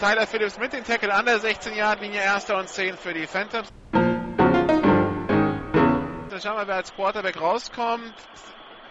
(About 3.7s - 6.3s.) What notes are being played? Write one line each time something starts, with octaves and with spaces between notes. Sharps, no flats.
A#2 F3
E2 C#3 F3 F#4
F4
D#4
G2 D3 F3 D4
G#2 D#3 C#4
E2 C#3 E3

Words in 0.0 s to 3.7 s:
Tyler Phillips mit dem Tackle an der 16-Yard-Linie, erster und 10 für die Phantoms.